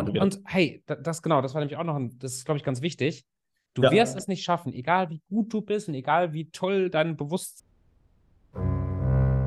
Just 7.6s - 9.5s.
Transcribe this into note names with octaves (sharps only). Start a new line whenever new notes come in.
C2 F#2
C2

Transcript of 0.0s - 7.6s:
Genau, und, und hey, das genau, das war nämlich auch noch, ein, das ist, glaube ich, ganz wichtig. Du ja. wirst es nicht schaffen, egal wie gut du bist und egal wie toll dein Bewusst